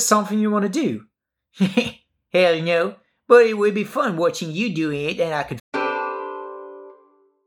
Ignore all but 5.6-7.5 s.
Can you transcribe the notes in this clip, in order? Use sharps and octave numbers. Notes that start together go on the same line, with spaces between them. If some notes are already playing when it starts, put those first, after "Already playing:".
D4 G4 A4 B4 C5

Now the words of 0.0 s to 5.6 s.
something you want to do. Hell no. But it would be fun watching you doing it and I could